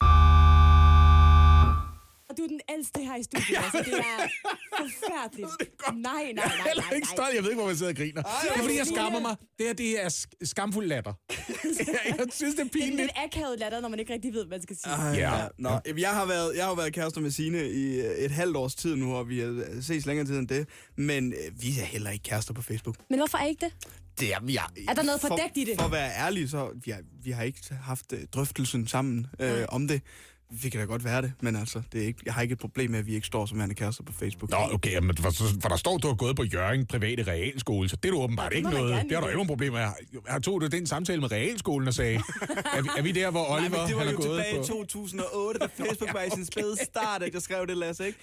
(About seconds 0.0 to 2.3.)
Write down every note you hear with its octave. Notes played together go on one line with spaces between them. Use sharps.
G1 D#2 D6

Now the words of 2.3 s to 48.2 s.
Og du er den ældste her i studiet, altså. Det er forfærdeligt. Nej, nej, Jeg nej, er heller nej, ikke nej. stolt. Jeg ved ikke, hvor man sidder og griner. Det er, fordi jeg skammer mig. Det her, det er sk- skamfuld latter. jeg synes, det er Det er pinligt. lidt akavet latter, når man ikke rigtig ved, hvad man skal sige. Ej, Ja. ja. Nå, jeg har været, jeg har været kærester med Signe i øh, et halvt års tid nu, og vi har ses længere tid end det. Men øh, vi er heller ikke kærester på Facebook. Men hvorfor er I ikke det? Det er, vi er, Er der noget for, fordækt i det? For at være ærlig, så vi har, vi har ikke haft øh, drøftelsen sammen øh, om det. Vi kan da godt være det, men altså, det er ikke, jeg har ikke et problem med, at vi ikke står som værende kærester på Facebook. Nå, okay, men for, for der står, at du har gået på Jørgen private realskole, så det er du åbenbart ikke noget. Det har du ikke nogen problem med. Jeg har tog du den samtale med realskolen og sagde, er vi, er vi der, hvor Nej, Oliver men det var han er jo gået tilbage på... i 2008, da Facebook var i sin spæde start, at jeg skrev det, Lasse, ikke?